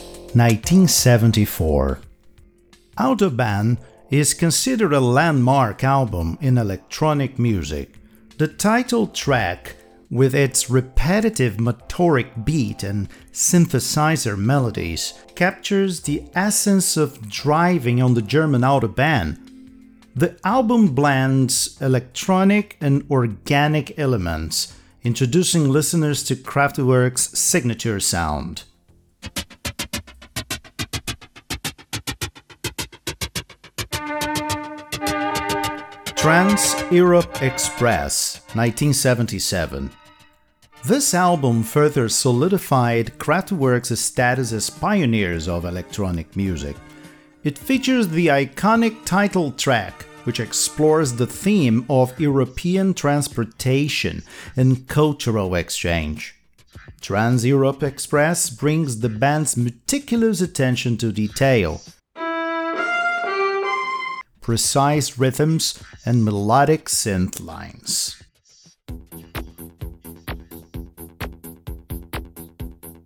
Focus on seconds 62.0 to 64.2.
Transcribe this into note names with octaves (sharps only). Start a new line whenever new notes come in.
E4
F5
G4
C6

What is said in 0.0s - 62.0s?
1974. Autobahn is considered a landmark album in electronic music. The title track, with its repetitive motoric beat and synthesizer melodies, captures the essence of driving on the German Autobahn. The album blends electronic and organic elements introducing listeners to Kraftwerk's signature sound. Trans Europe Express, 1977. This album further solidified Kraftwerk's status as pioneers of electronic music. It features the iconic title track, which explores the theme of European transportation and cultural exchange. Trans Europe Express brings the band's meticulous attention to detail,